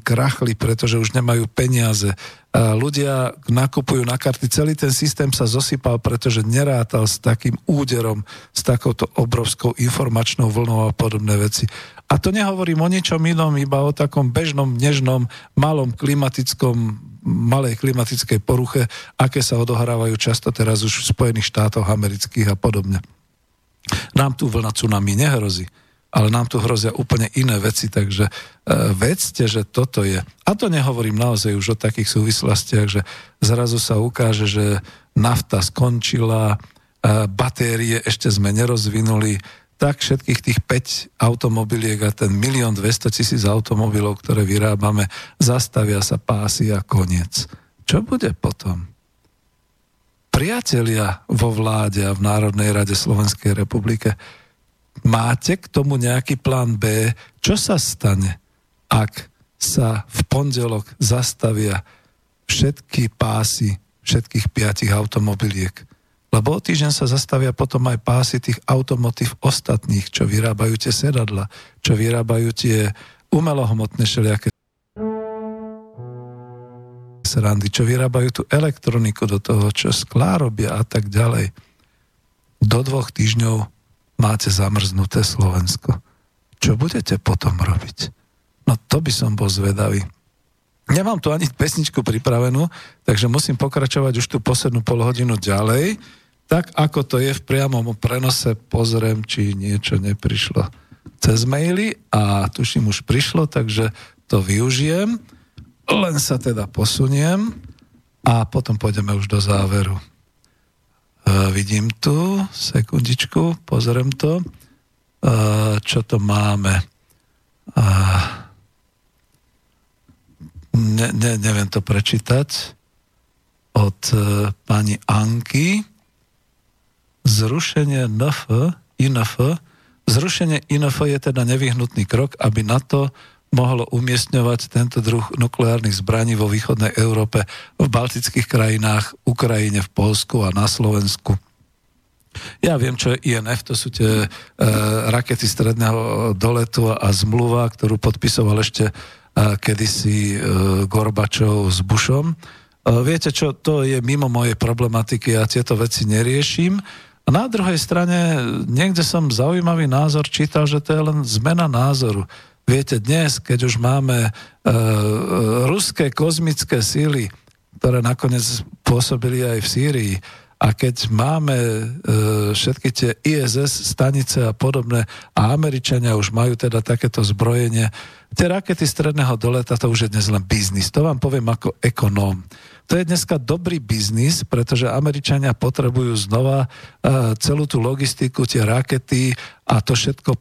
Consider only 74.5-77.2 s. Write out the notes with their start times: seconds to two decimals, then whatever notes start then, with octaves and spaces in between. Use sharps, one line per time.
74.99 A3
75.96 B2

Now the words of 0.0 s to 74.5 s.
krachli, pretože už nemajú peniaze. Ľudia nakupujú na karty. Celý ten systém sa zosypal, pretože nerátal s takým úderom, s takouto obrovskou informačnou vlnou a podobné veci. A to nehovorím o ničom inom, iba o takom bežnom, nežnom, malom klimatickom malej klimatickej poruche, aké sa odohrávajú často teraz už v Spojených štátoch amerických a podobne. Nám tu vlna tsunami nehrozí, ale nám tu hrozia úplne iné veci, takže e, vedzte, že toto je. A to nehovorím naozaj už o takých súvislostiach, že zrazu sa ukáže, že nafta skončila, e, batérie ešte sme nerozvinuli, tak všetkých tých 5 automobiliek a ten milión 200 tisíc automobilov, ktoré vyrábame, zastavia sa pásy a koniec. čo bude potom? Priatelia vo vláde a v Národnej rade Slovenskej republike, máte k tomu nejaký plán B? Čo sa stane, ak sa v pondelok zastavia všetky pásy všetkých piatich automobiliek? Lebo o týždeň sa zastavia potom aj pásy tých automotív ostatných, čo vyrábajú tie sedadla, čo vyrábajú tie umelohmotné všelijaké